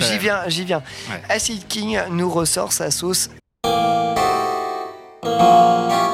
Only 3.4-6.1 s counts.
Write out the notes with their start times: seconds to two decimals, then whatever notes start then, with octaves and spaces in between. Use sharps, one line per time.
3.64 A1 A#3 G5 G#5 D6
4.16 D#4 E4 F#4 G4 A4 C5
5.23 A1 A#3
5.39 A#2 C#3 F3 F#3 A#3
5.90 C#4 E4 F4 G4 C#5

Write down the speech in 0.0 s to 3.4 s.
J'y viens, j'y viens. Ouais. Acid King nous ressort sa sauce